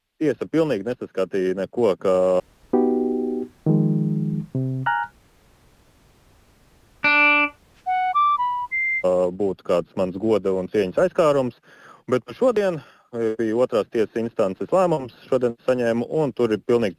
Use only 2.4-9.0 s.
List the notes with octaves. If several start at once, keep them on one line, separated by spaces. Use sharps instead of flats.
B3 D#4 F#4 G4
D#3 F3 G#3
C3
G#5 A#5 F6 F#6
D4
F#5
D6
B5
C7